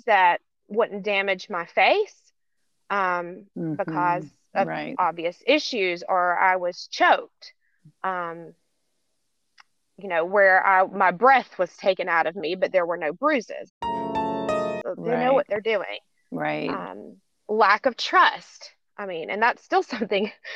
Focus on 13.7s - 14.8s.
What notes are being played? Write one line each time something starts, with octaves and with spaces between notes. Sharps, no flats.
F#2 C#3 F3 A3 A#5
A5
D#5